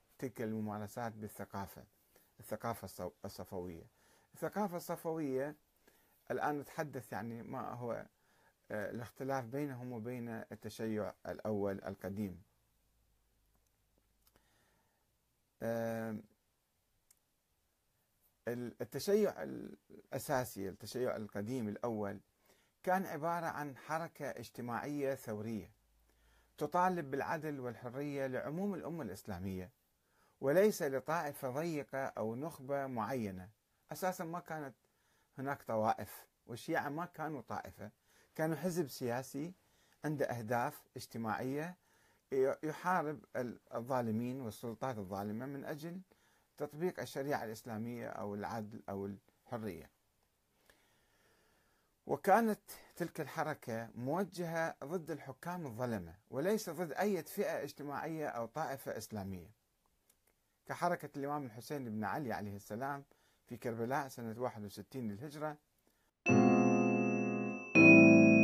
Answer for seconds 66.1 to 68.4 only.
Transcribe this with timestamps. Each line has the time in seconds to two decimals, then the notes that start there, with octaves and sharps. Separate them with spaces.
66.26 B2 G#3 C4 F4 E7
67.75 A2 E3 G3 C4 E4 D#7